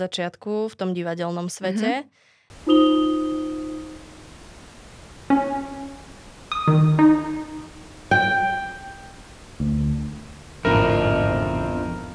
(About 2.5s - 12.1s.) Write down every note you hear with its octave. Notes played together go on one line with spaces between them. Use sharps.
D#4 F4 C5 D#6 F7 G7
C#4
D#6
D#3
D#4
G5
D2
A1 F2 G#2 B2 D3 E4 A#4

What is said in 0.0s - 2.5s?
začiatku v tom divadelnom svete. Uh-huh.